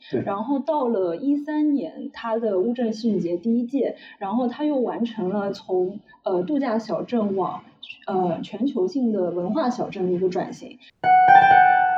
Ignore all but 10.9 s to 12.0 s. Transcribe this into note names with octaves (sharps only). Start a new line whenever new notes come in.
F#5
G5
A5
G5
F#5